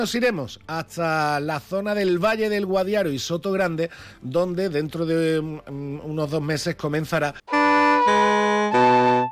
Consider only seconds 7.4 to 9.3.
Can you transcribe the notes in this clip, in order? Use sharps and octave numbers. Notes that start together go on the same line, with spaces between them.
D4 B4
G#3
B2 A5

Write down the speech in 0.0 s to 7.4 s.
nos iremos hasta la zona del Valle del Guadiaro y Soto Grande, donde dentro de mm, unos dos meses comenzará